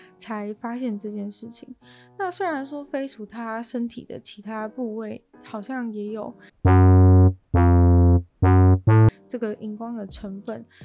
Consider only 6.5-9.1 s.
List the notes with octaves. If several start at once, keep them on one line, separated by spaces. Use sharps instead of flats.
F#2
F2
F#2
A2